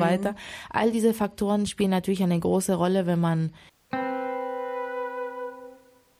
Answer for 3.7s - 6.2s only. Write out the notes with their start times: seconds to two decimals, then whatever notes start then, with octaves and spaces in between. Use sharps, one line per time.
3.93 C4 B4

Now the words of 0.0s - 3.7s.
weiter. All diese Faktoren spielen natürlich eine große Rolle, wenn man